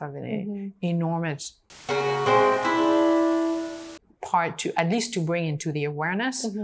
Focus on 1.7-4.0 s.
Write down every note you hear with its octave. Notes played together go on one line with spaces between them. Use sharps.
C#3 A#3 F#4
G#3 C4 E5
D4 E4